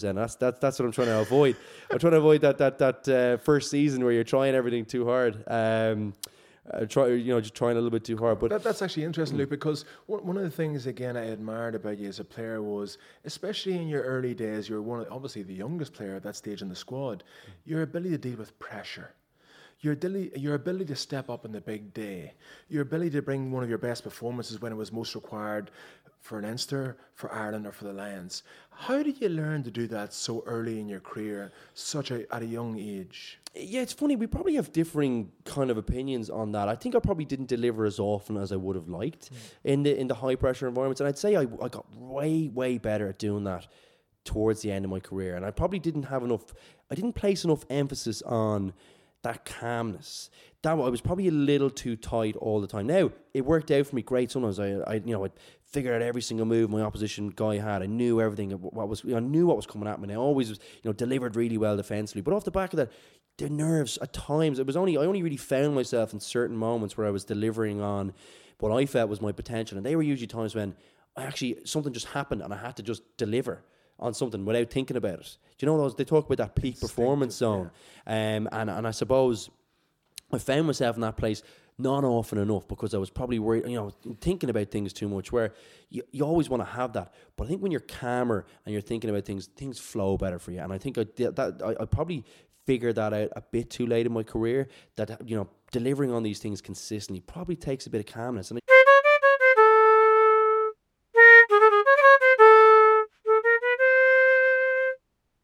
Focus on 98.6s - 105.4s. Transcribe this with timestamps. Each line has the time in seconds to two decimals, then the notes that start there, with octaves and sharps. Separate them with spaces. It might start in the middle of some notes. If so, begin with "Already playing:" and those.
98.68 C5
98.85 C#5
99.03 D5
99.21 C#5
99.39 C5
99.55 A4
101.15 A#4
101.49 G#4
101.59 A4
101.69 G#4
101.85 C#5
101.96 D5
102.02 C#5
102.20 C5
102.37 A4
103.25 A4
103.43 A#4
103.61 B4
103.77 C5